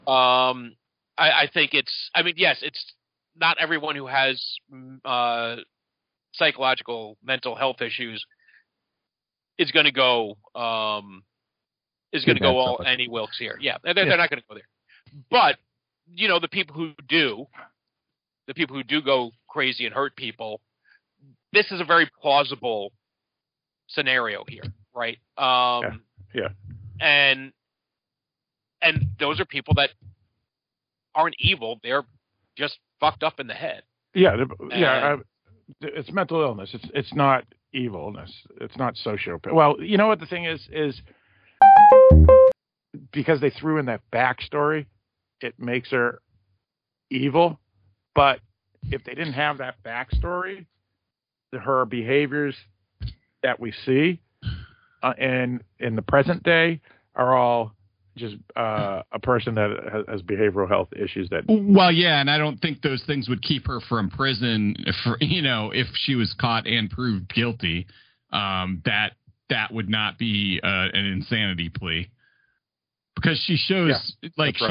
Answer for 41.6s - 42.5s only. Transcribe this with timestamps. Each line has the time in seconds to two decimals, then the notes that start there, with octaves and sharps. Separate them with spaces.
41.62 G5
41.77 G#5
41.92 C5
42.11 D#2
42.29 C5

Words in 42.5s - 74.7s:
because they threw in that backstory, it makes her evil. But if they didn't have that backstory, her behaviors that we see uh, in in the present day are all just uh, a person that has, behavioral health issues that Well, yeah, and I don't think those things would keep her from prison. For you know, if she was caught and proved guilty, um, that that would not be uh, an insanity plea because she shows like that's right.